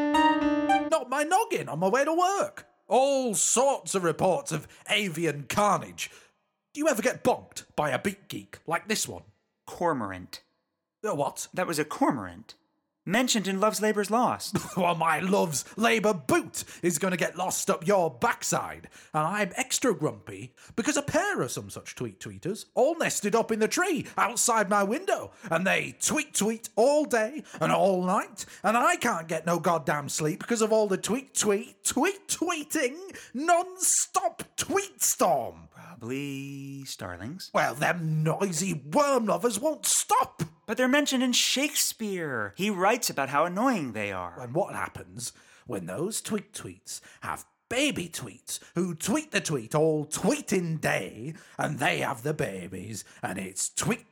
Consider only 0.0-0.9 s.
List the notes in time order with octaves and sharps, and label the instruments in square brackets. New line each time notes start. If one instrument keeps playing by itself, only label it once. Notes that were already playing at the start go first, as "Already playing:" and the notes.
Already playing: [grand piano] D4
[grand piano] D#4 [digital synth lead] A#5
[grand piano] D4
[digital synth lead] G5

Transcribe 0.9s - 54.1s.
knocked my noggin on my way to work. All sorts of reports of avian carnage. Do you ever get bonked by a beat geek like this one? Cormorant. Uh, what? That was a cormorant. Mentioned in Love's Labour's Lost. well, my love's labour boot is going to get lost up your backside. And I'm extra grumpy because a pair of some such tweet tweeters all nested up in the tree outside my window. And they tweet tweet all day and all night. And I can't get no goddamn sleep because of all the tweet tweet tweet tweeting non stop tweet storm. Probably starlings. Well, them noisy worm lovers won't stop. But they're mentioned in Shakespeare. He writes about how annoying they are. And what happens when those tweet tweets have baby tweets who tweet the tweet all tweeting day and they have the babies and it's tweet